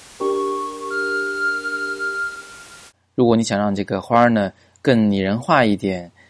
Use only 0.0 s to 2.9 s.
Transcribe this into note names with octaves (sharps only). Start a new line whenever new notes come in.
D4 G4 A#4 C#6
F6